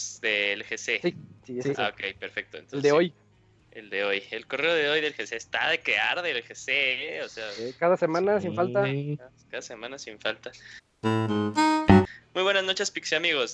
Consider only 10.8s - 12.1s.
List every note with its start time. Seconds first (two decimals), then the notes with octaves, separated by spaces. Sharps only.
11.04 A2
11.28 G#2
11.57 D#4
11.90 G2 F#3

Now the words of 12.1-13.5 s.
Muy buenas noches, Pixie amigos.